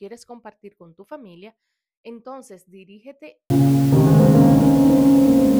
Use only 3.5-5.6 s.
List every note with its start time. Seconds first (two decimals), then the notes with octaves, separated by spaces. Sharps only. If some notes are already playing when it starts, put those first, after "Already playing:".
Already playing: A#2 C#3
3.92 C3 D#3
4.06 G#3 C4
4.13 A#3
4.20 G#3 C4
4.33 A#3 C#4
4.48 C4 D#4
4.61 A#3 C#4
4.76 C4 D#4
4.89 C4 D#4
5.03 C#4
5.15 C4
5.27 A#3
5.39 G#3 C4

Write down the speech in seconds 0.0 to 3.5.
quieres compartir con tu familia, entonces dirígete